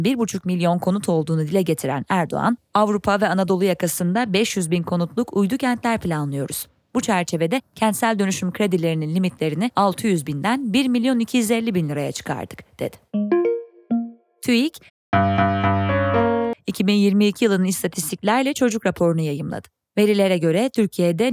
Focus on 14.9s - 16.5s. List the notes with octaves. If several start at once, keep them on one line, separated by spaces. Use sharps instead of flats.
G2
G2
G2
C#4
A#3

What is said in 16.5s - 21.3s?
2022 yılının istatistiklerle çocuk raporunu yayımladı. Verilere göre Türkiye'de